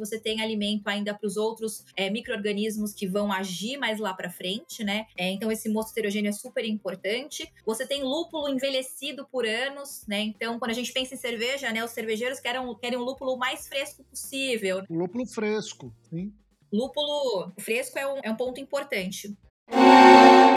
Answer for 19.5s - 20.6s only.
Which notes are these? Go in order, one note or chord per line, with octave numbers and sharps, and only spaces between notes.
A#3 C4 C#4 F#4 G5 A5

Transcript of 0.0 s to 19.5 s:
você tenha alimento ainda para os outros é, micro-organismos que vão agir mais lá para frente, né? É, então, esse mosto heterogêneo é super importante. Você tem lúpulo envelhecido por anos, né? Então, quando a gente pensa em cerveja, né, os cervejeiros querem, querem um lúpulo mais fresco possível. Lúpulo fresco, sim. Lúpulo fresco é um, é um ponto importante.